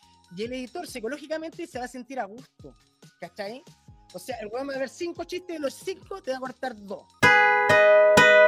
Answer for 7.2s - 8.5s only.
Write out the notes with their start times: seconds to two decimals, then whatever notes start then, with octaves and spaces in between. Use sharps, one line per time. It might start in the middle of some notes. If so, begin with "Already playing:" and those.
7.23 G#4 B4
7.69 B4 D#5
8.17 B4 D#5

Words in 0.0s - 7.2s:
Y el editor psicológicamente se va a sentir a gusto, ¿cachai? O sea, el weón va a ver cinco chistes y los cinco te va a cortar dos